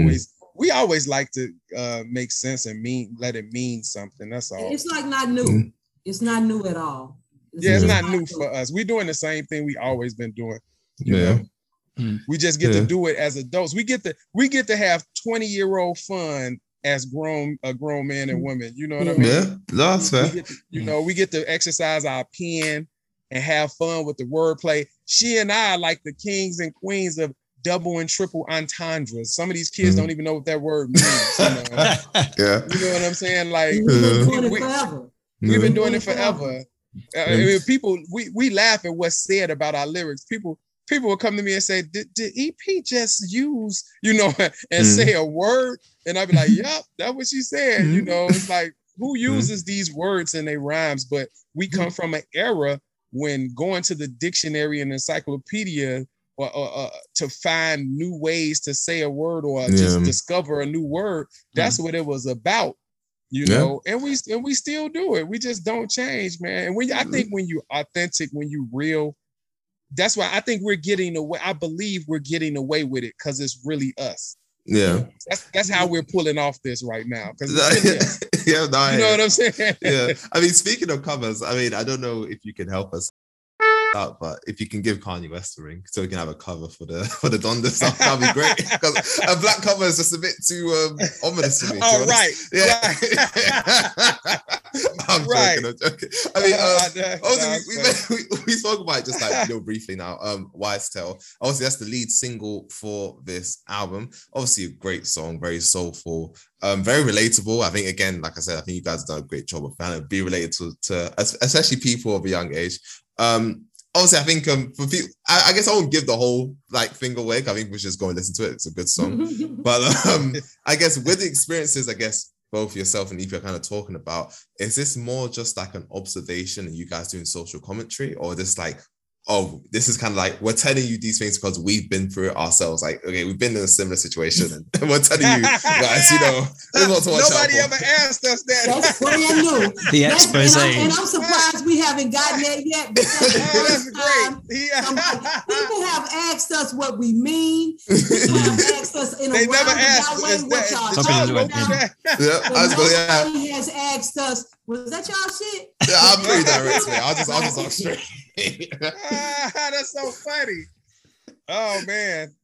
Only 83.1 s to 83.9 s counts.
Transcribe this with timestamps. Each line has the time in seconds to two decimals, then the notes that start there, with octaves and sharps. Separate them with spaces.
83.61 A4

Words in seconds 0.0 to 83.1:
always we always like to uh make sense and mean let it mean something. That's all. It's like not new. Mm. It's not new at all. yeah, it's not new for us. We're doing the same thing we always been doing. you Yeah. know? Mm. We just get Yeah. to do it as adults. We get to we get to have 20 year old fun as grown a grown man and woman. You know what I mean? Yeah, no, that's fair. to, you know, we get to exercise our pen and have fun with the wordplay. She and I are like the kings and queens of double and triple entendres. Some of these kids Mhm. don't even know what that word means. You know, Yeah. You know what I'm saying? Like We've been doing it we- forever. we've been doing it forever. Uh, I mean, people, we we laugh at what's said about our lyrics. People people will come to me and say, "Did, did EP just use you know and Mm. say a word?" And I'd be like, "Yep, that's what she said." You Mm. know, it's like who uses these words in their rhymes? But we come from an era when going to the dictionary and encyclopedia. Or, or, uh, to find new ways to say a word or just discover a new word that's what it was about you Yeah. know? And we and we still do it. We just don't change man. And when i think when you're authentic when you real that's why i think we're getting away i believe we're getting away with it because it's really us Yeah. that's that's how we're pulling off this right now because yeah, no, you know what i'm saying yeah. I mean, speaking of covers, I mean, I don't know if you can help us